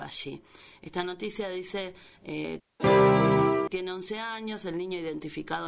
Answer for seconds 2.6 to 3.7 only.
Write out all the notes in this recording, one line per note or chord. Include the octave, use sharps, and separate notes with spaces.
D#2 C3 G3 E4 G4 A#4 C5 D5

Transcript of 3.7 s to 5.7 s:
tiene 11 años, el niño identificado